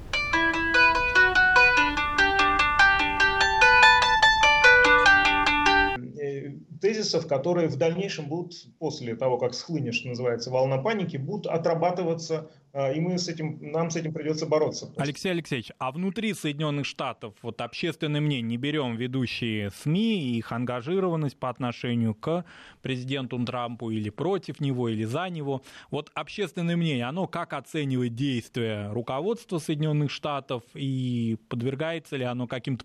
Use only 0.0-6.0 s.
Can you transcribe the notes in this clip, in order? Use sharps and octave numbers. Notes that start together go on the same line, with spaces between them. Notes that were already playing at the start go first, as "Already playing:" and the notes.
D5
E4
E4
B4
B4
F#4
F#4
B4
D4
D4
G4
D4
D4
G4
D4
G4
A5
B4
A5
A5
A5
D5
B4
D4
G4
D4
D4
G4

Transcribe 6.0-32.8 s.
тезисов, которые в дальнейшем будут, после того, как схлынет, что называется, волна паники, будут отрабатываться, а, и мы с этим, нам с этим придется бороться. Алексей Алексеевич, а внутри Соединенных Штатов вот общественное мнение, не берем ведущие СМИ их ангажированность по отношению к президенту Трампу или против него, или за него, вот общественное мнение, оно как оценивает действия руководства Соединенных Штатов и подвергается ли оно каким-то